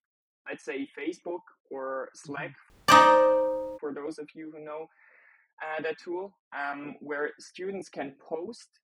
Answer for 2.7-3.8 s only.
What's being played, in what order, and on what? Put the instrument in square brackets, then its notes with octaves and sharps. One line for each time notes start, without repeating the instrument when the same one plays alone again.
[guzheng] D#4 C5 D5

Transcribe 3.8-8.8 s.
for those of you who know uh, that tool, um, where students can post